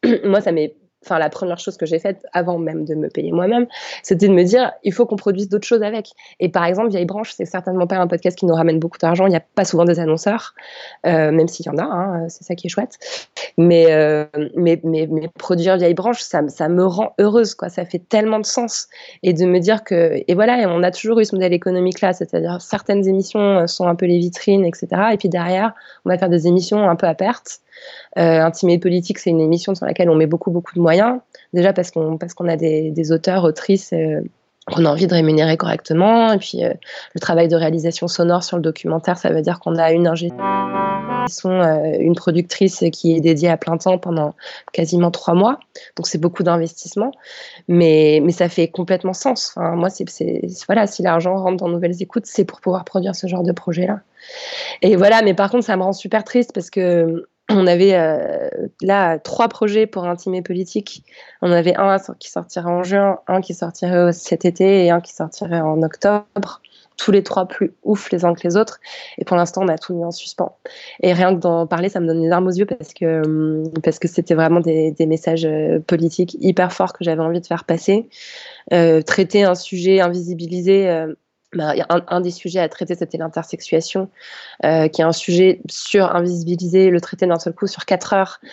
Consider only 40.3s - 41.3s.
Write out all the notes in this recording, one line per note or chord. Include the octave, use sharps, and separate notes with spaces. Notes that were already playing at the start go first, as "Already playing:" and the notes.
Already playing: B2
G3 B3 D4
D2 G3
D3 G3 B3 C4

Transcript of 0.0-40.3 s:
moi, ça m'est enfin la première chose que j'ai faite avant même de me payer moi-même, c'était de me dire il faut qu'on produise d'autres choses avec. Et par exemple, Vieille Branche, c'est certainement pas un podcast qui nous ramène beaucoup d'argent. Il n'y a pas souvent des annonceurs, euh, même s'il y en a, hein, c'est ça qui est chouette. Mais, euh, mais, mais, mais, produire Vieille Branche, ça, ça, me rend heureuse, quoi. Ça fait tellement de sens. Et de me dire que, et voilà, on a toujours eu ce modèle économique là, c'est-à-dire certaines émissions sont un peu les vitrines, etc. Et puis derrière, on va faire des émissions un peu à perte. Euh, Intimé politique, c'est une émission sur laquelle on met beaucoup beaucoup de moyens. Déjà parce qu'on a des, des auteurs, autrices. Euh, qu'on a envie de rémunérer correctement. Et puis, euh, le travail de réalisation sonore sur le documentaire, ça veut dire qu'on a une ingé